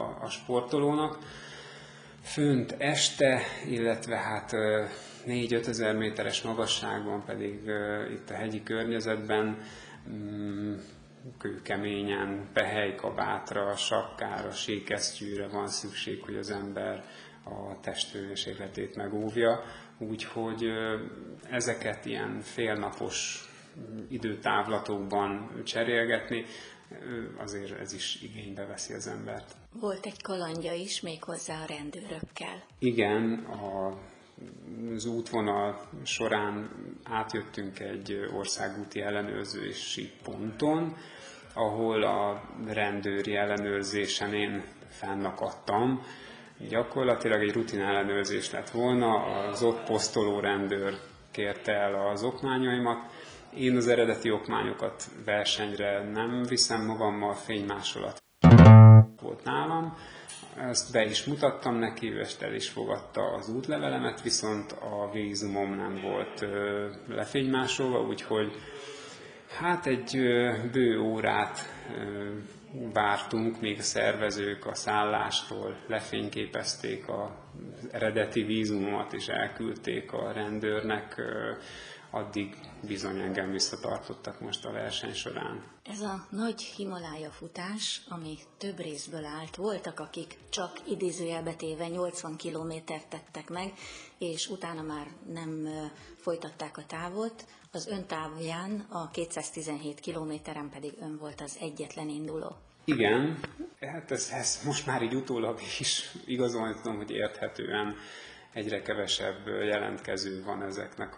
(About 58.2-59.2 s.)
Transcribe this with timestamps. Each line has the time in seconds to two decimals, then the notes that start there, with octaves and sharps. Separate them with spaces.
58.44 E2
58.51 A#2
58.58 E2
58.65 A2